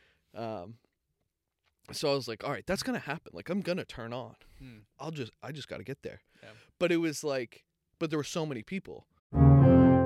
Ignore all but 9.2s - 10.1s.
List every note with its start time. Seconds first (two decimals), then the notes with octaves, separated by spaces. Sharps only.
9.34 D#2 C#3
9.61 F2 C3 C4